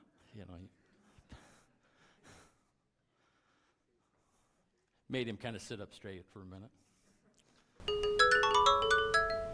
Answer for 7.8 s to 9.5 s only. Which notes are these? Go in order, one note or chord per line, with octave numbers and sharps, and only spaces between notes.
G#4
G#4
B4 E6 G#6
G#4 F#6 A6
A5 C#6
G#4 B5 D6
C#5 C#6 E6
A4
D6 F#6
A4
E5 E6 G#6
E5